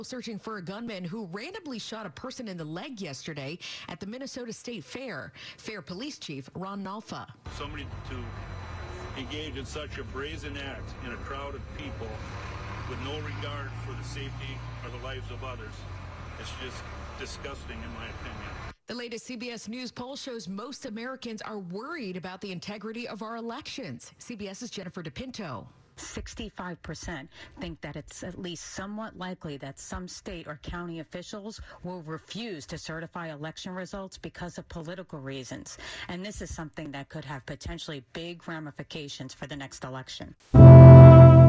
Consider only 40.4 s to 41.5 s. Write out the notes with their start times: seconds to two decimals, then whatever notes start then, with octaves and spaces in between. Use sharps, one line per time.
40.55 F1 E4